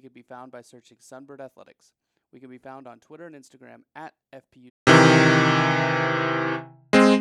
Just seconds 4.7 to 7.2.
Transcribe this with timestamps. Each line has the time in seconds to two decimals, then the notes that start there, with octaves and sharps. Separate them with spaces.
4.87 C3 D#3 E3
6.93 G#3 C4